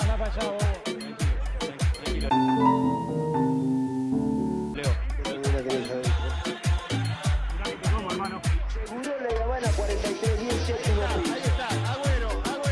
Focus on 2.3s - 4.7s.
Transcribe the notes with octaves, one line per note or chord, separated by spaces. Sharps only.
C3 A5
A5
F1 B5
A#5
E2
D#3
C3 A5
C3
C3
D2
F#3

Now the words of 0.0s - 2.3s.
andá para allá, bobo. Tranquilo,